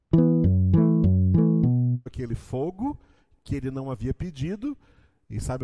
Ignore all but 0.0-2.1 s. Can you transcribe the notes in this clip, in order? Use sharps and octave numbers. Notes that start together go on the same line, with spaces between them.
E3 B3
F#2
E3 A3
F#2
E3 A3
B2